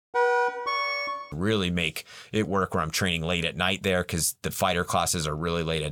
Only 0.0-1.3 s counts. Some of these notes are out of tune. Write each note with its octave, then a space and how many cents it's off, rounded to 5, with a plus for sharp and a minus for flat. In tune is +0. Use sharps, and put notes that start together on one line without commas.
B4 -35 F#5 +35
D5 -30 C#6 +0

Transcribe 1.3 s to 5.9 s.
really make it work. Where I'm training late at night there because the fighter classes are really late at